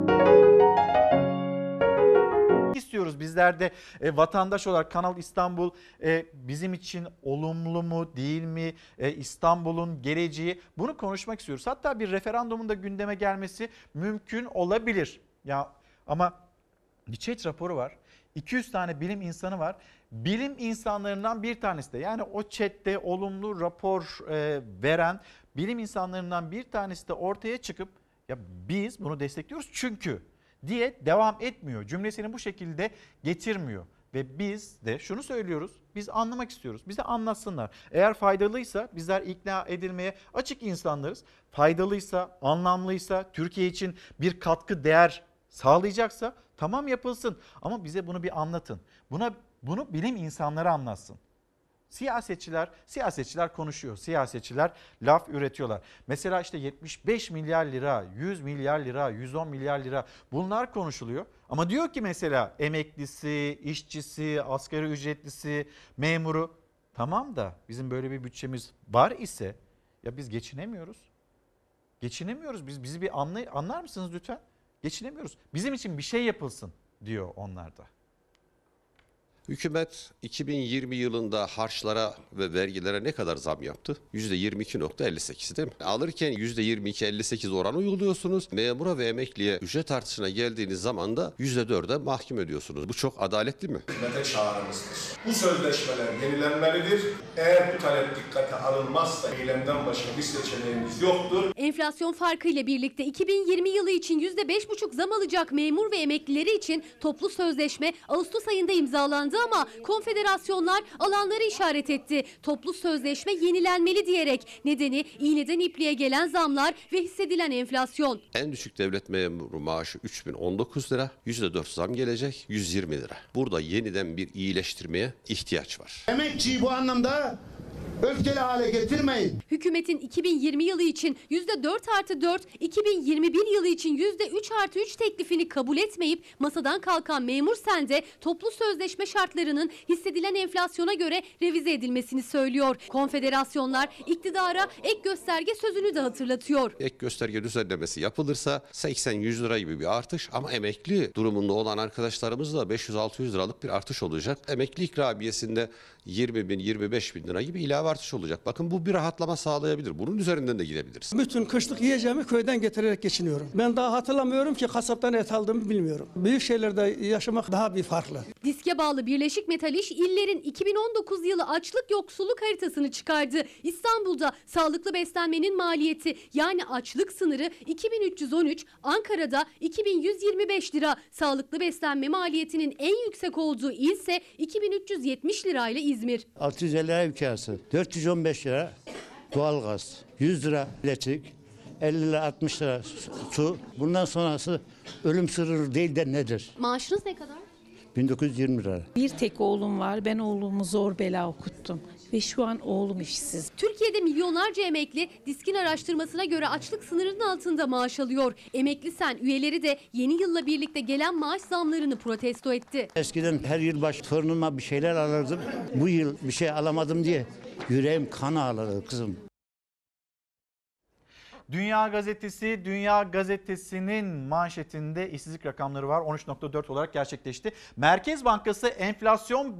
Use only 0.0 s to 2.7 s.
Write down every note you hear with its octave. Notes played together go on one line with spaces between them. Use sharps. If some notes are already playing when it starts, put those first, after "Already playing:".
Already playing: G#2 D#3 F#3 C#4
F#4 A#4
C#5
G#4 B4
G#4 B4
F#5 A#5
F5 G#5
F5
D#5 F#5
C#3 F#3 C#4 C#5 F5
A#4 C#5
G#4 B4
F#4 A#4
F4 G#4
B2 F#3 A#3 C#4 F#4 A#4